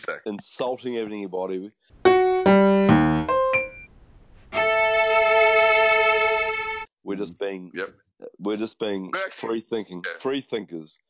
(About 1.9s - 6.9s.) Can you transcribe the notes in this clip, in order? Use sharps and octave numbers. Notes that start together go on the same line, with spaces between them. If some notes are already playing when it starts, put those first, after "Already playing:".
F#4
G3
D#2
C5
D7
A4 E5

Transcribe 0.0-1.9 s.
insulting anybody.